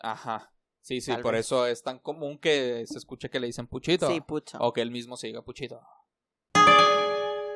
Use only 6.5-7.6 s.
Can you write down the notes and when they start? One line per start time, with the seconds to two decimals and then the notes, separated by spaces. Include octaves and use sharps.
6.55 G#4
6.67 D5
6.78 G#5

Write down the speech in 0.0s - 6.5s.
Ajá. Sí, sí, Tal por vez. eso es tan común que se escuche que le dicen Puchito. Sí, Pucho. O que él mismo se diga Puchito.